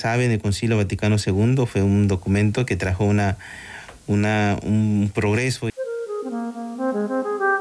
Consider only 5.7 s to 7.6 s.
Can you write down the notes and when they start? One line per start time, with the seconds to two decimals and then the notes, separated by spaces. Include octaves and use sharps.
5.77 C5
5.85 A#4
6.08 G#4
6.24 C4
6.31 A#3
6.54 A#3
6.77 C4
6.93 G#3
7.08 C4
7.24 G#4
7.39 G4